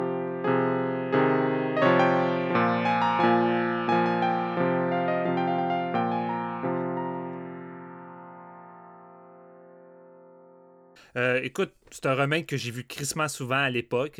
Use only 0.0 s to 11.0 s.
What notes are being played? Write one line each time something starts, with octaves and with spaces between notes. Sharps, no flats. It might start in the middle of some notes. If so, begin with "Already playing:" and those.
Already playing: C3 F3 G4
C3 F3 G#4
C3 D#3 G#4
D#5
C3 F3 C#5
G5
A#2 F3
G#5
A#5
A#2 F3 G#5
A#2 F3 G#5
G#5
G5
C3 F3
F5
D#5
C3 F3 F5
G5
F5
G5
F5
A#2 F3 G5
G#5
A#5
C3 F3
A#5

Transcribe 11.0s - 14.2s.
euh, écoute, c'est un remake que j'ai vu crissement souvent à l'époque.